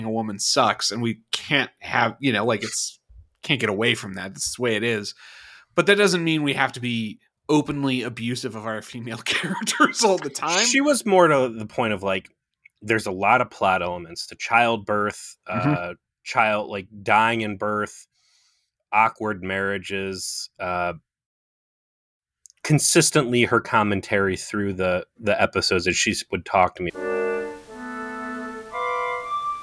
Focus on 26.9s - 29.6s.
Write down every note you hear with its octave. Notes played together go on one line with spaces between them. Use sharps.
F#2 G#3 D4
A3 B3 A4
B4 E5 F5 B5 C6 D6
D6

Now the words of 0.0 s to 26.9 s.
a woman sucks, and we can't have, you know, like it's can't get away from that. That's the way it is. But that doesn't mean we have to be openly abusive of our female characters all the time. She was more to the point of like, there's a lot of plot elements to childbirth, mm-hmm. uh, child like dying in birth, awkward marriages, uh, consistently her commentary through the the episodes that she would talk to me